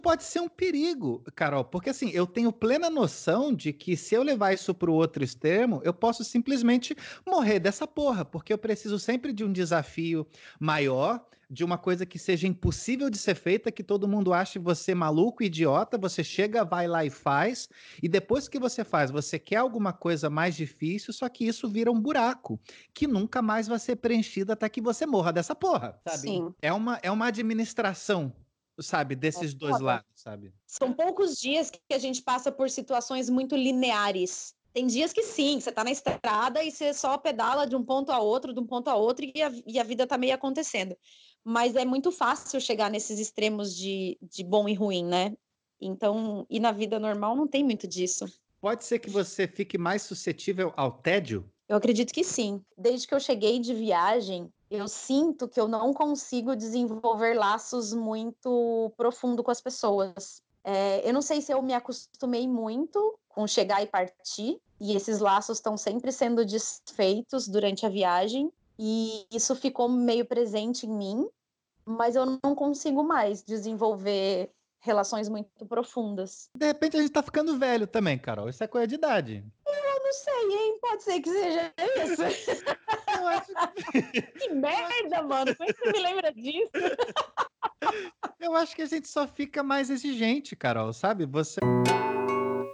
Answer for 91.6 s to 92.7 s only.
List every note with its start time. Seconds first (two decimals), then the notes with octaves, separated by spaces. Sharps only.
91.62 B2 F#3 B5
91.85 G2 B2 A4 F#5 D#7
92.28 C#5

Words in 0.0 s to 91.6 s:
pode ser um perigo, Carol, porque assim, eu tenho plena noção de que se eu levar isso para o outro extremo, eu posso simplesmente morrer dessa porra, porque eu preciso sempre de um desafio maior, de uma coisa que seja impossível de ser feita, que todo mundo ache você maluco, idiota, você chega, vai lá e faz, e depois que você faz, você quer alguma coisa mais difícil, só que isso vira um buraco, que nunca mais vai ser preenchido até que você morra dessa porra, sabe? Sim. É uma, é uma administração sabe, desses É dois lados, sabe? São poucos dias que a gente passa por situações muito lineares. Tem dias que sim, você tá na estrada e você só pedala de um ponto a outro, de um ponto a outro, e a, e a vida tá meio acontecendo. Mas é muito fácil chegar nesses extremos de, de bom e ruim, né? Então, e na vida normal não tem muito disso. Pode ser que você fique mais suscetível ao tédio? Eu acredito que sim. Desde que eu cheguei de viagem, eu sinto que eu não consigo desenvolver laços muito profundo com as pessoas. É, eu não sei se eu me acostumei muito com chegar e partir, e esses laços estão sempre sendo desfeitos durante a viagem, e isso ficou meio presente em mim, mas eu não consigo mais desenvolver relações muito profundas. De repente a gente tá ficando velho também, Carol. Isso é coisa de idade. Eu não sei, hein? Pode ser que seja isso. Eu acho que, que merda, mano. Como é que você me lembra disso? eu acho que a gente só fica mais exigente, Carol, sabe? Você,